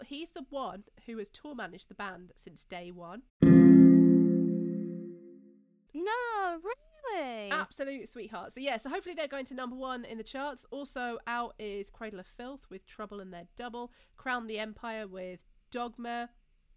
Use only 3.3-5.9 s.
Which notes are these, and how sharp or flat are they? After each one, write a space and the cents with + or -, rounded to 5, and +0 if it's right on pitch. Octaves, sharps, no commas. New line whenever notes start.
F3 -20 G#3 +0 C4 +40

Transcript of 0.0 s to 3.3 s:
He's the one who has tour managed the band since day one.